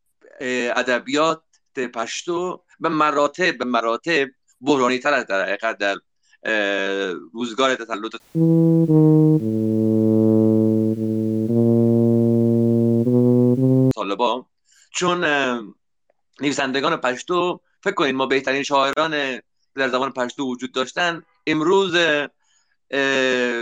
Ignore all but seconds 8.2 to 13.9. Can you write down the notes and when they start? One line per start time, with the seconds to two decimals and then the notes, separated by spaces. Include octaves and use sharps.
8.36 E3
8.88 D#3
9.40 A2
10.97 A2
11.49 A#2
13.06 B2
13.57 C3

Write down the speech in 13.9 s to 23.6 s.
طالبان. چون نویسندگان پشتو فکر کنید ما بهترین شاعران در زمان پشتو وجود داشتن. امروز